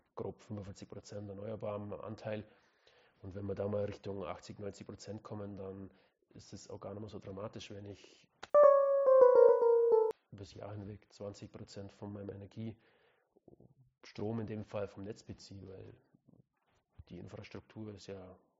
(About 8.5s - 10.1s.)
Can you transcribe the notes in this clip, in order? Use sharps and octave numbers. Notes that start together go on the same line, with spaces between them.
D5
C#5
C5
B4
A#4
B4
A#4
A4